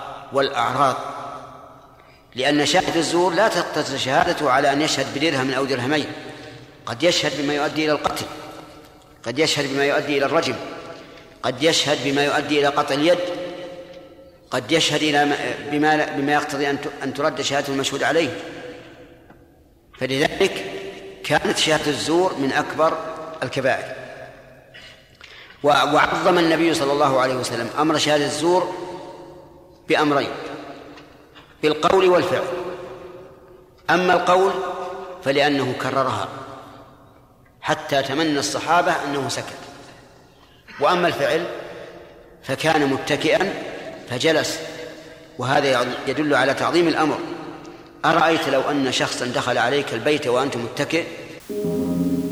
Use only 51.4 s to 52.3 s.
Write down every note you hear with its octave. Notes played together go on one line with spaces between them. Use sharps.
G#3
F2
F2
C#3
G#3